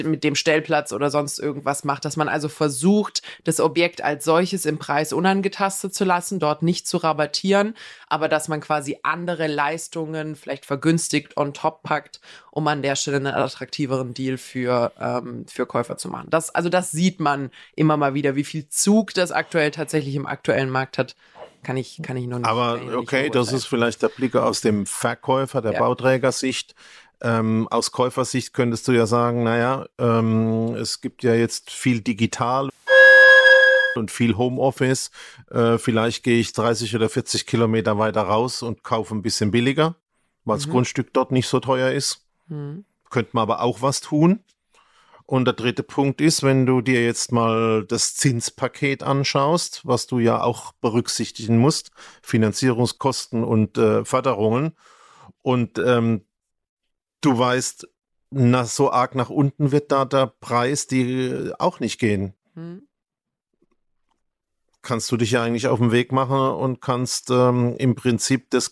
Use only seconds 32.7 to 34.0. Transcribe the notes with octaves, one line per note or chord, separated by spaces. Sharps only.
C5 G#6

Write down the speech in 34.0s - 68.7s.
und viel Homeoffice. Äh, vielleicht gehe ich 30 oder 40 Kilometer weiter raus und kaufe ein bisschen billiger, weil das mhm. Grundstück dort nicht so teuer ist. Mhm. Könnte man aber auch was tun. Und der dritte Punkt ist, wenn du dir jetzt mal das Zinspaket anschaust, was du ja auch berücksichtigen musst, Finanzierungskosten und äh, Förderungen. Und ähm, du weißt, na, so arg nach unten wird da der Preis die auch nicht gehen. Hm. Kannst du dich ja eigentlich auf den Weg machen und kannst ähm, im Prinzip das